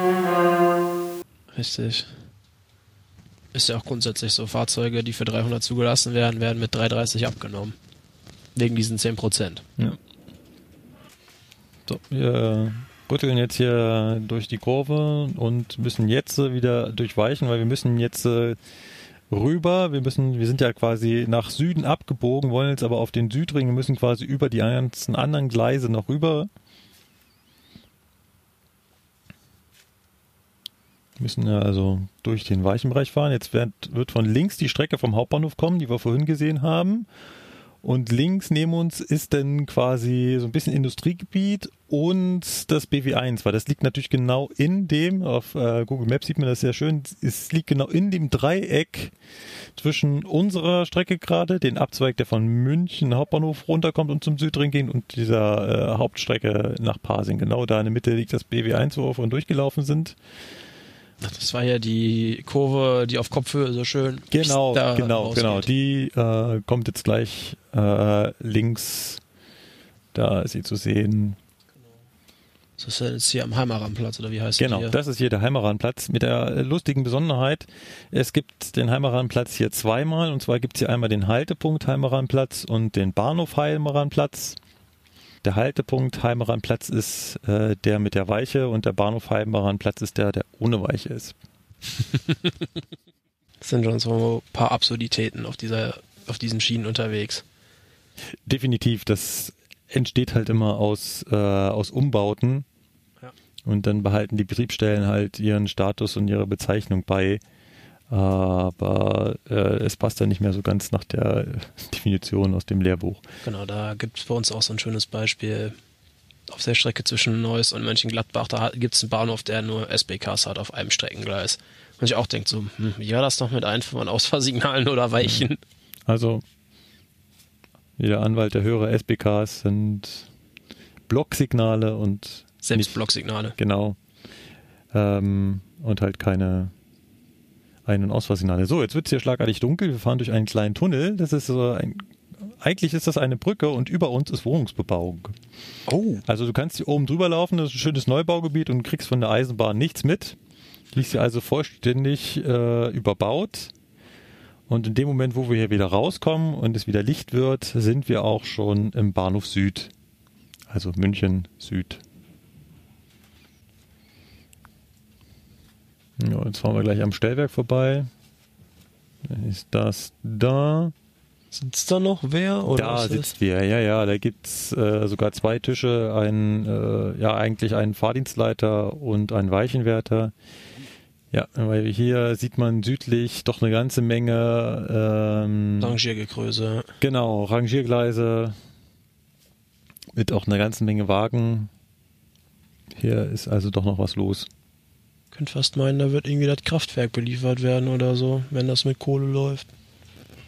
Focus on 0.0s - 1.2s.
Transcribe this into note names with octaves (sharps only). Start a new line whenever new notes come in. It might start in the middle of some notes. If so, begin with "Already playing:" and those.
Already playing: F#3
F3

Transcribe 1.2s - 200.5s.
Richtig. Ist ja auch grundsätzlich so. Fahrzeuge, die für 300 zugelassen werden, werden mit 330 abgenommen. Wegen diesen 10%. Ja. So, wir rütteln jetzt hier durch die Kurve und müssen jetzt wieder durchweichen, weil wir müssen jetzt äh, rüber. Wir müssen, wir sind ja quasi nach Süden abgebogen, wollen jetzt aber auf den Südring, müssen quasi über die ganzen anderen Gleise noch rüber. Müssen ja also durch den weichen Bereich fahren. Jetzt wird, wird von links die Strecke vom Hauptbahnhof kommen, die wir vorhin gesehen haben. Und links neben uns ist dann quasi so ein bisschen Industriegebiet und das BW1, weil das liegt natürlich genau in dem, auf äh, Google Maps sieht man das sehr schön, es liegt genau in dem Dreieck zwischen unserer Strecke gerade, den Abzweig, der von München Hauptbahnhof runterkommt und zum Südring geht und dieser äh, Hauptstrecke nach Pasing. Genau da in der Mitte liegt das BW1, wo wir vorhin durchgelaufen sind. Das war ja die Kurve, die auf Kopfhöhe so schön. Genau, genau, rausgeht. genau. Die äh, kommt jetzt gleich äh, links. Da ist sie zu sehen. Das ist jetzt hier am Heimaranplatz, oder wie heißt Genau, das? das ist hier der Heimaranplatz mit der lustigen Besonderheit. Es gibt den Heimaranplatz hier zweimal und zwar gibt es hier einmal den Haltepunkt Heimaranplatz und den Bahnhof Heimaranplatz. Der Haltepunkt Heimaranplatz ist äh, der mit der Weiche und der Bahnhof Heimaranplatz ist der, der ohne Weiche ist. Das sind schon so ein paar Absurditäten auf dieser, auf diesen Schienen unterwegs. Definitiv, das entsteht halt immer aus, äh, aus Umbauten. Ja. Und dann behalten die Betriebsstellen halt ihren Status und ihre Bezeichnung bei. Aber äh, es passt dann nicht mehr so ganz nach der Definition aus dem Lehrbuch. Genau, da gibt es bei uns auch so ein schönes Beispiel. Auf der Strecke zwischen Neuss und Mönchengladbach, da gibt es einen Bahnhof, der nur SBKs hat auf einem Streckengleis. Und ich auch denke so, hm, wie war das noch mit Ein- und Ausfahrsignalen oder Weichen? Also, jeder Anwalt der höhere SBKs sind Blocksignale und Selbst Blocksignale. Genau. Ähm, und halt keine Ein- und Ausfahrsignale. So, jetzt wird es hier schlagartig dunkel. Wir fahren durch einen kleinen Tunnel. Das ist so ein, eigentlich ist das eine Brücke und über uns ist Wohnungsbebauung. Oh. Also du kannst hier oben drüber laufen, das ist ein schönes Neubaugebiet und kriegst von der Eisenbahn nichts mit. Die ist hier also vollständig äh, überbaut. Und in dem Moment, wo wir hier wieder rauskommen und es wieder Licht wird, sind wir auch schon im Bahnhof Süd. Also München Süd. Ja, jetzt fahren wir gleich am Stellwerk vorbei. Dann Ist das da? Sitzt da noch wer? Oder da sitzt wer, ja, ja. Da gibt's äh, sogar zwei Tische, einen, äh, ja, eigentlich einen Fahrdienstleiter und einen Weichenwärter. Ja, weil hier sieht man südlich doch eine ganze Menge, ähm, das Rangiergekröse. genau, Rangiergleise mit auch einer ganzen Menge Wagen. Hier ist also doch noch was los. Könnt fast meinen, da wird irgendwie das Kraftwerk beliefert werden oder so, wenn das mit Kohle läuft.